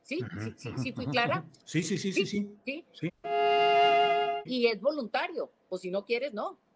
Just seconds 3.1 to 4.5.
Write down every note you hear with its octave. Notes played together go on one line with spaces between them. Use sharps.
G#4 F5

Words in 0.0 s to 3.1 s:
¿Sí? ¿Sí, sí, sí fui clara? Sí, sí, sí, sí, sí. ¿sí? Sí.